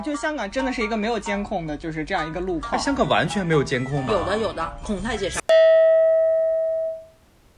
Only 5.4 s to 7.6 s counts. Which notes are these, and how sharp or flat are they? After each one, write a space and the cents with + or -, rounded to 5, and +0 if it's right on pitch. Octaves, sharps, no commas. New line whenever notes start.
E5 -30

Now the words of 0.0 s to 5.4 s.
就香港真的是一个没有监控的，就是这样一个路况。香港完全没有监控吗？有的有的，孔太介绍。